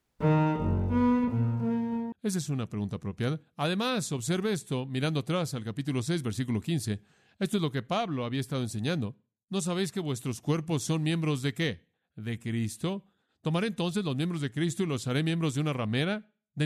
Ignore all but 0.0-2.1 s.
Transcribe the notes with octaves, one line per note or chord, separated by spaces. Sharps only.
D#3
F#1
B3
A#2
A#3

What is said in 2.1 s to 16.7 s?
Esa es una pregunta apropiada. Además, observe esto mirando atrás al capítulo 6, versículo 15. Esto es lo que Pablo había estado enseñando. ¿No sabéis que vuestros cuerpos son miembros de qué? ¿De Cristo? ¿Tomaré entonces los miembros de Cristo y los haré miembros de una ramera? De